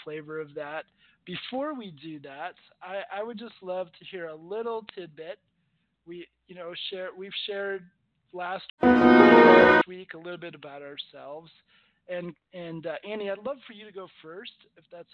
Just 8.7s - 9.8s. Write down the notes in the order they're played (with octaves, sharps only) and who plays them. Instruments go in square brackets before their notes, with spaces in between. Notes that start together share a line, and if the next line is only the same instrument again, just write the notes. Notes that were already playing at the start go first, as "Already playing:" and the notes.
[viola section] F3 A#3 D#4 F#4 [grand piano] B3
[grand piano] B3
G#4
A#4
C#5
B4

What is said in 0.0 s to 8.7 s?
flavor of that. Before we do that, I, I would just love to hear a little tidbit. We, you know, share we've shared last